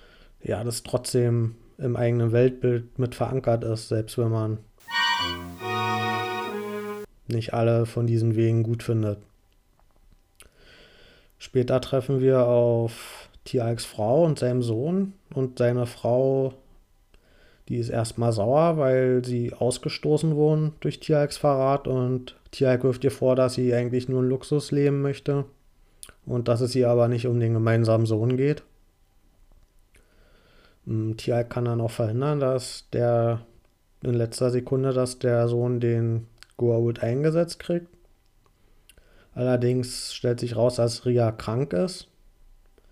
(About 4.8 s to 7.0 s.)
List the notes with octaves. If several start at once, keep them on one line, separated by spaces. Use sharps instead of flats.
A#5 B5 C#6 D6 F#6 G6
F2
A2 F#4 A#4 D#6 A#6
G#3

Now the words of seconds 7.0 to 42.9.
nicht alle von diesen Wegen gut findet. Später treffen wir auf Tialks Frau und seinem Sohn und seine Frau, die ist erstmal sauer, weil sie ausgestoßen wurden durch Tialks Verrat und Tialk wirft ihr vor, dass sie eigentlich nur ein Luxus leben möchte und dass es ihr aber nicht um den gemeinsamen Sohn geht. Hm, Tialk kann dann auch verhindern, dass der in letzter Sekunde, dass der Sohn den Goa'uld eingesetzt kriegt. Allerdings stellt sich raus, dass Ria krank ist.